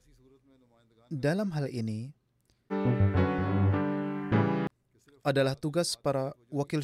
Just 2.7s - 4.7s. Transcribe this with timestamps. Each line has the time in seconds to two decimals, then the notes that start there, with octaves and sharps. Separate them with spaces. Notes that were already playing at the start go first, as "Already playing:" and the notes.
Already playing: G3 D4 A4
2.85 B2
3.00 G2
3.14 F#2 D3 F#3 C#4 F#4 B4
3.38 F#2
3.43 G2
3.72 D3 G3 D4 G4
4.32 A2 C#3 E3 G3